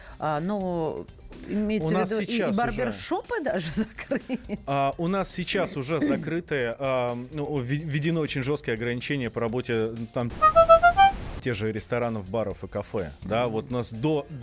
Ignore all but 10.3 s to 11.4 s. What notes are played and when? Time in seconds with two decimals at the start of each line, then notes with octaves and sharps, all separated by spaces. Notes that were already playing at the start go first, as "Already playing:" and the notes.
10.42 D#5
10.56 E5
10.69 E5
10.83 F5
10.98 G5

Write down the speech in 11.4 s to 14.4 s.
те же ресторанов, баров и кафе. Да, вот у нас до,